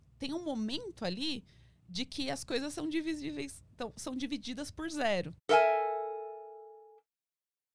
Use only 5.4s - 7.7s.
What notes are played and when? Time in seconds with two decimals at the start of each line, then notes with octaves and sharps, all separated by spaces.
5.49 A4 A#4 E5 G5 G#5